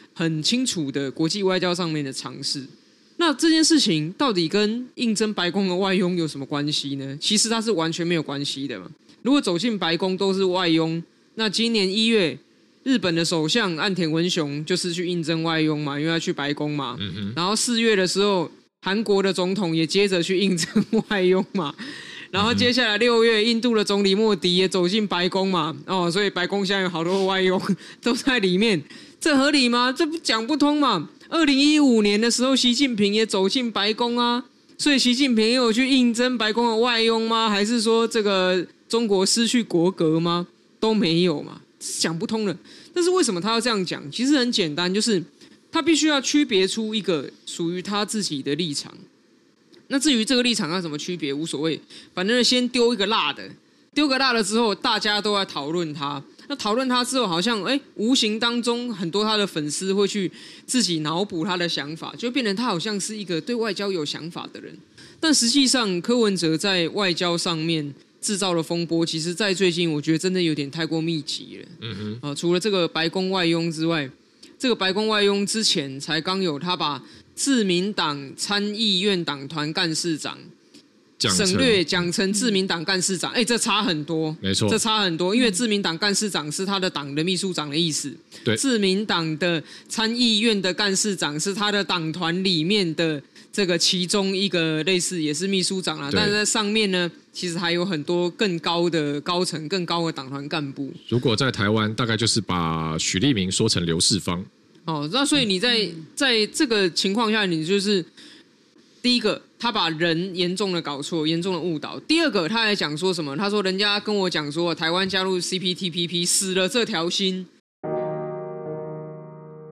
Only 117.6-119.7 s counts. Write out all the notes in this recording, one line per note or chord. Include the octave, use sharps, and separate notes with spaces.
D#3 F#3 A#3 D#4 G4
D#3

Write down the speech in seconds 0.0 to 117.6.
很清楚的国际外交上面的尝试。那这件事情到底跟应征白宫的外佣有什么关系呢？其实它是完全没有关系的嘛。如果走进白宫都是外佣，那今年一月，日本的首相岸田文雄就是去应征外佣嘛，因为要去白宫嘛。嗯。然后四月的时候，韩国的总统也接着去应征外佣嘛。然后接下来六月，印度的总理莫迪也走进白宫嘛。哦，所以白宫现在有好多外佣都在里面，这合理吗？这不讲不通嘛。二零一五年的时候，习近平也走进白宫啊，所以习近平有去应征白宫的外佣吗？还是说这个？中国失去国格吗？都没有嘛，讲不通了。但是为什么他要这样讲？其实很简单，就是他必须要区别出一个属于他自己的立场。那至于这个立场要怎么区别，无所谓，反正先丢一个辣的，丢个辣了之后，大家都在讨论他。那讨论他之后，好像哎，无形当中很多他的粉丝会去自己脑补他的想法，就变成他好像是一个对外交有想法的人。但实际上，柯文哲在外交上面。制造了风波，其实，在最近，我觉得真的有点太过密集了。嗯哼，啊，除了这个白宫外佣之外，这个白宫外佣之前才刚有他把自民党参议院党团干事长省略讲成自民党干事长，哎，这差很多，没错，这差很多，因为自民党干事长是他的党的秘书长的意思，对，自民党的参议院的干事长是他的党团里面的。这个其中一个类似也是秘书长啦，但是在上面呢，其实还有很多更高的高层、更高的党团干部。如果在台湾，大概就是把许立明说成刘世芳。哦，那所以你在在这个情况下，你就是第一个，他把人严重的搞错，严重的误导；第二个，他还讲说什么？他说人家跟我讲说，台湾加入 CPTPP 死了这条心，